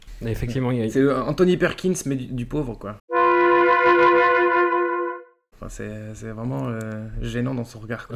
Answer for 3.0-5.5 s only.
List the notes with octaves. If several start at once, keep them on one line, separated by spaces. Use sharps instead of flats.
F4 B4